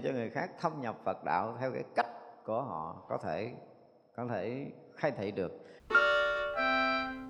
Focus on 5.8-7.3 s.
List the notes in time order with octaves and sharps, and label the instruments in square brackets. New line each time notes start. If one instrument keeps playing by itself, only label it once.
[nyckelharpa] F#4 D5 [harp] A4 F6
[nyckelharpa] C4 [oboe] E5 [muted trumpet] G5